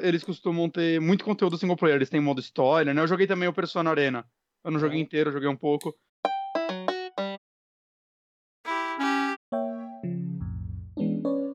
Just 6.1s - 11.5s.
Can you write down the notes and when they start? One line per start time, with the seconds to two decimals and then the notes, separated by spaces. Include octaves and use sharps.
6.25 G5
6.55 E4
6.69 F#3
6.88 F#4
7.18 G3
8.65 E4 G4
8.99 C#4 G4
9.52 A#3 C#5 E5 G5
10.03 C#3 F3
10.40 B1 F2 A2
10.97 E3 G#3 B3 C#4 D4
11.25 C#4 B4 C#5 D5